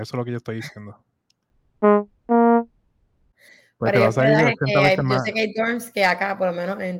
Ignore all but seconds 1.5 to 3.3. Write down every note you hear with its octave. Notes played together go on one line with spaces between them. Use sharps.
G#3
A#3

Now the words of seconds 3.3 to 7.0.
Pero yo, sé que hay dorms que acá, por lo menos en